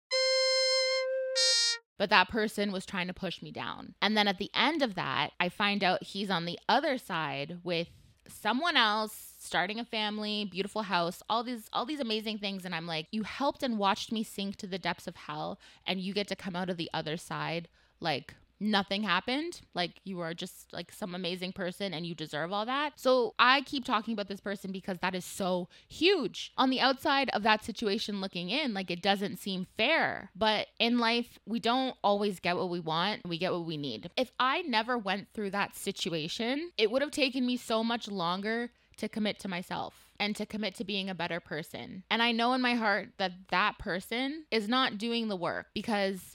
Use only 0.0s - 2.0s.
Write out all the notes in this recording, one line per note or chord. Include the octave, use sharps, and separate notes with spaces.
C5 C6
A#4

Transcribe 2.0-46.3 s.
But that person was trying to push me down. And then at the end of that, I find out he's on the other side with someone else starting a family beautiful house all these all these amazing things. And i'm like you helped and watched me sink to the depths of hell and you get to come out of the other side like nothing happened. Like you are just like some amazing person and you deserve all that. So I keep talking about this person because that is so huge. On the outside of that situation looking in, like it doesn't seem fair. But in life, we don't always get what we want, we get what we need. If I never went through that situation, it would have taken me so much longer to commit to myself and to commit to being a better person. And I know in my heart that that person is not doing the work because